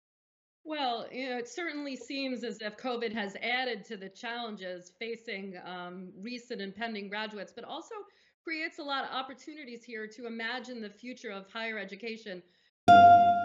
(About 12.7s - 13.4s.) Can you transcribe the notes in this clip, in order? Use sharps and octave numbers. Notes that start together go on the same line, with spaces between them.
F5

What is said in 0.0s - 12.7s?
Well, you know, it certainly seems as if COVID has added to the challenges facing um, recent and pending graduates, but also creates a lot of opportunities here to imagine the future of higher education